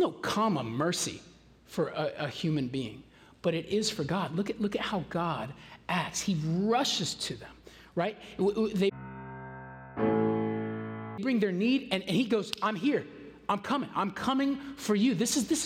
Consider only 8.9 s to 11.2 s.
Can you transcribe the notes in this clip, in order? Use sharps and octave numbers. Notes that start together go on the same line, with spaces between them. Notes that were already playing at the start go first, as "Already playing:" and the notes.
Already playing: C2 C3 C4
A1 A2 A3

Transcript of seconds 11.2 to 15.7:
bring their need, and, and He goes, I'm here. I'm coming. I'm coming for you. This is, this